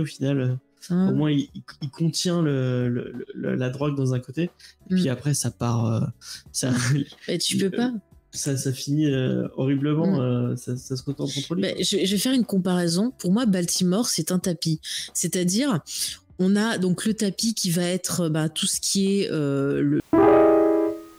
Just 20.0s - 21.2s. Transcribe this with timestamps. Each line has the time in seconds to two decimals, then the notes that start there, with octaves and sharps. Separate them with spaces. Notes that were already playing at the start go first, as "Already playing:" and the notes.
20.13 E4
20.18 G4
20.23 G#4
20.28 D5
20.32 D#5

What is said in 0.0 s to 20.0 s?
au final Hein. au moins il, il- il contient le, le- le- la drogue dans un côté et puis Mm. après ça part euh, ça Bah, tu peux pas. ça, ça finit euh, horriblement Mm. euh, ça, ça se retourne contre lui Bah, je, je vais faire une comparaison. Pour moi, Baltimore, c'est un tapis. C'est-à-dire, on a donc le tapis qui va être bah, tout ce qui est euh, le,